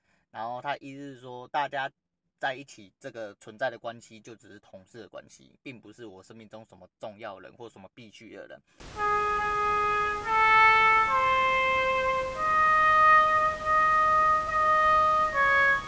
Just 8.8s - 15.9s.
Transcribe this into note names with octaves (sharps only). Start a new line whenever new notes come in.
G#4
G#4
A4
C5
D#5
D#5
D#5
C#5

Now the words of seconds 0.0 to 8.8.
然后他意思是说大家。在一起，这个存在的关系就只是同事的关系，并不是我生命中什么重要人或什么必须的人。